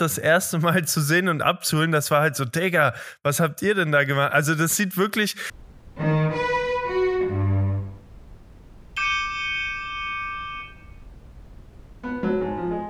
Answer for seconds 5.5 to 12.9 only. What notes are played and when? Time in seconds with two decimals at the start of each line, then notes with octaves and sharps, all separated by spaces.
5.99 D#3
6.34 B4
6.87 F#4
7.26 G2
8.97 D6 G6 C#7 D#7 E7 G7
12.03 B3
12.23 F#3
12.41 G#2
12.57 F3
12.71 G#3